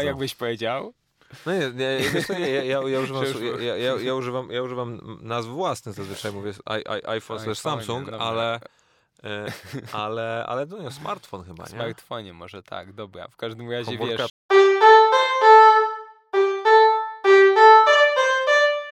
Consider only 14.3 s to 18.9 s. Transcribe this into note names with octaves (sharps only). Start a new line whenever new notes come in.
G4
A4
C5
A4
G4
A4
G4
A4
D5
C5
D5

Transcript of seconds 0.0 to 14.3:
a jak byś powiedział? No nie, nie, nie ja, ja, ja, używam, ja, ja, ja, używam, ja używam nazw własnych zazwyczaj, mówię iPhone slash iPhone, Samsung, ale, ale, ale no nie, smartfon chyba, W nie? smartfonie może tak, dobra. W każdym razie Komórka wiesz...